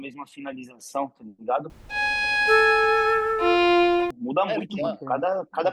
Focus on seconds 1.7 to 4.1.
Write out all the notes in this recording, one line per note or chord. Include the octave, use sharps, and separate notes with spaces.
G#5
A4
F4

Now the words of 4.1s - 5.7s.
Muda É, muito, é. mano. Cada, cada É.